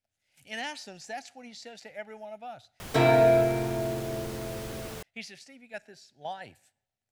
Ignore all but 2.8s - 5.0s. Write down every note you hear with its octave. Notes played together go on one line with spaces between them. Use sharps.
A2 C3 E4 F4 A#4 E5